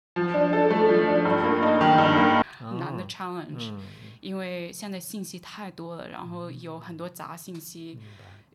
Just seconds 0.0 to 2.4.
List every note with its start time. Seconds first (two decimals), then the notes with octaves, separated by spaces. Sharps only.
0.16 F3
0.34 D4
0.53 A4
0.71 A3
0.89 F3
1.08 D4
1.25 G2
1.44 A#3
1.62 D#4
1.81 D#3
1.98 G2
2.17 A#3